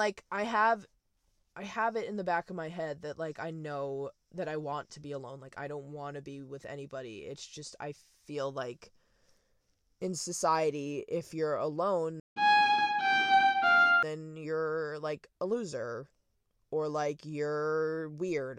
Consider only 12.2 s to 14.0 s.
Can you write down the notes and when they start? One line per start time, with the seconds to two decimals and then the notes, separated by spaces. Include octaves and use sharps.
12.39 G#5
13.01 G5
13.63 F5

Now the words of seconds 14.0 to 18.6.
then you're like a loser or like you're weird